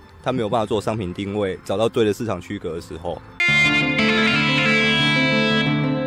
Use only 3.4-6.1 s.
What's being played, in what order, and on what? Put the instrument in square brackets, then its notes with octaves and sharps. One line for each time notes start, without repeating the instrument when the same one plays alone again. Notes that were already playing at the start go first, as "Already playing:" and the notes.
Already playing: [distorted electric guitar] F4
[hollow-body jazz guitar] D2
D3
C4
[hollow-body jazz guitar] A3 [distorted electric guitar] E4
[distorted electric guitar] F4
[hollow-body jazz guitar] D2 [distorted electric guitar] E4
[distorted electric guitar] F4
[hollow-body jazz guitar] D3 [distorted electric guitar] E4
[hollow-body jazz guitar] C4
[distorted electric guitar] F4
[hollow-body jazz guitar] A3 [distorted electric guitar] E4
[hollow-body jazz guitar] D2
D3
C4
A3
D2
D3
C4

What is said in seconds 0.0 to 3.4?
他没有办法做商品定位，找到对的市场区隔的时候，